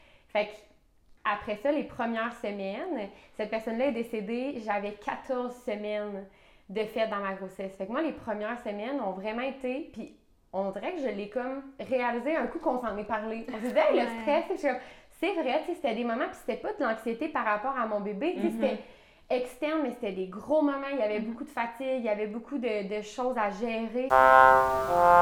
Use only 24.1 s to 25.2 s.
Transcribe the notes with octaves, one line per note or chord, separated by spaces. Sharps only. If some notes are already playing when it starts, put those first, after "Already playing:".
Already playing: C3
F3